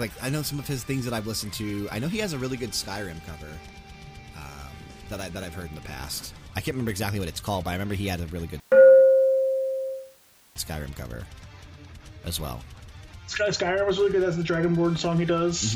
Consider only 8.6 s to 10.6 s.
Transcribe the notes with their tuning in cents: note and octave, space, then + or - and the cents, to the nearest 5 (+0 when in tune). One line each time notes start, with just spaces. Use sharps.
C5 +25